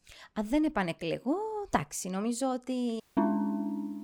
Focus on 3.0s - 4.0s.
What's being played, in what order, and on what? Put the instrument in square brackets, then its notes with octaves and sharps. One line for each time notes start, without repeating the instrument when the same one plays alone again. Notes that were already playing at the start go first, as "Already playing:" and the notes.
[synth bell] G#3 C#4 D4 E4